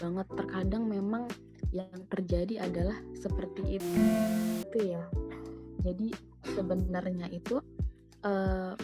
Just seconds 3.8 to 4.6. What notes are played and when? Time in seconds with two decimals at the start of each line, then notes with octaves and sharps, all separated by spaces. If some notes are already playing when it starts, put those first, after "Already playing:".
Already playing: F3 F4
3.97 A3